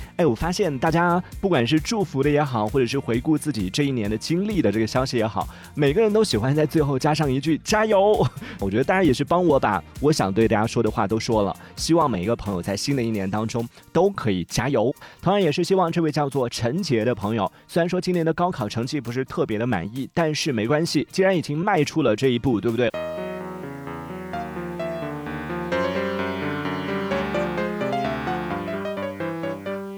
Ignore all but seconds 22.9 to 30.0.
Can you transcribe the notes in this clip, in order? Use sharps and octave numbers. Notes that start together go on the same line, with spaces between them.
E2 D#5
F#3
E2
C#3
E2
F#3
D#2 F5
F3
D#2 E5
D3
D#2
F3
F#2 C5
C#5
G3 C5
F#2
D3
F#2
G3
D2 C#5
F3 D5
G#3 C5
C3 D5
F5
D2 E5
F3 F#5
G2 F5
E5
G3
D#5
G2 D5
C#5
E3 C5
G2 C#5
G3 D5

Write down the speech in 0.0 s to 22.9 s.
哎，我发现大家不管是祝福的也好，或者是回顾自己这一年的经历的这个消息也好，好每个人都喜欢在最后加上一句加油。我觉得大家也是帮我把我想对大家说的话都说了，希望每一个朋友在新的一年当中都可以加油。同样也是希望这位叫做陈杰的朋友，虽然说今年的高考成绩不是特别的满意，但是没关系，既然已经迈出了这一步，对不对？